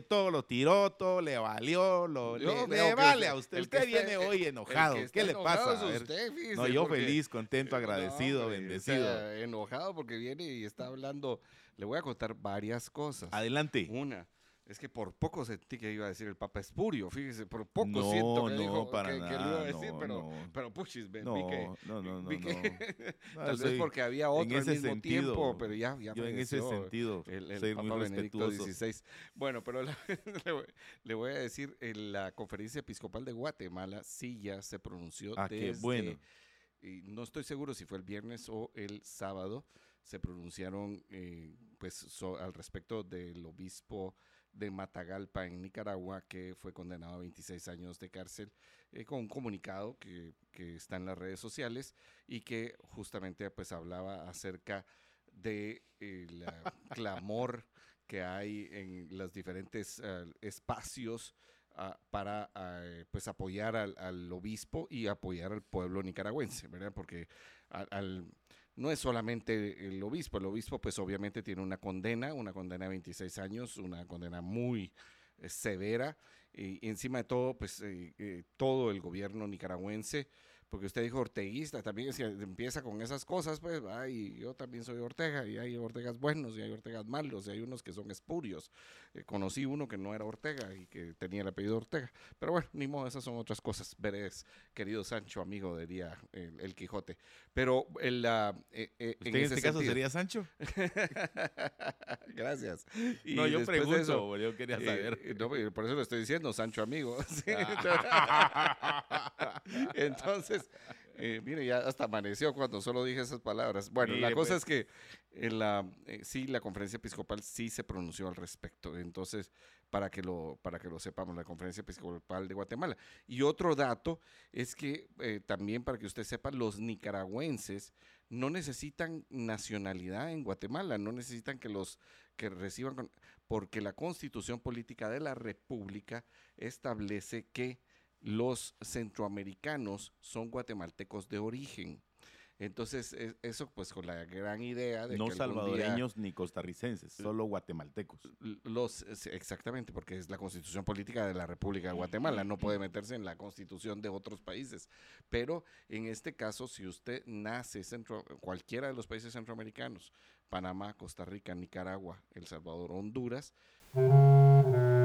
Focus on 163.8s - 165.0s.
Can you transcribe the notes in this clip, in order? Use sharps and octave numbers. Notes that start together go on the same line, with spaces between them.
C3
C#3
C3
B2